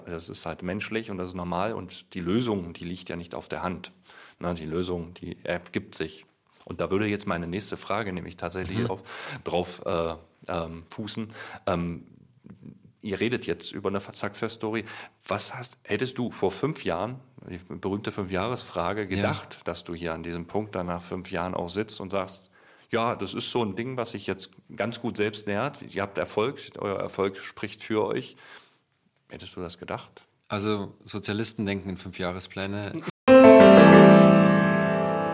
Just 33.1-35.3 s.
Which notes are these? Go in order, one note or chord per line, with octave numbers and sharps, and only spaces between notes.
C4
A3
G3
E3
A3
G3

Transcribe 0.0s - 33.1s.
Das ist halt menschlich und das ist normal. Und die Lösung, die liegt ja nicht auf der Hand. Ne? Die Lösung, die ergibt sich Und da würde jetzt meine nächste Frage nämlich tatsächlich mhm. auf, drauf äh, ähm, fußen. Ähm, ihr redet jetzt über eine Success Story. Was hast, hättest du vor fünf Jahren, die berühmte Fünf-Jahres-Frage, gedacht, ja. dass du hier an diesem Punkt dann nach fünf Jahren auch sitzt und sagst, ja, das ist so ein Ding, was sich jetzt ganz gut selbst nähert. Ihr habt Erfolg, euer Erfolg spricht für euch. Hättest du das gedacht? Also Sozialisten denken in Fünfjahrespläne.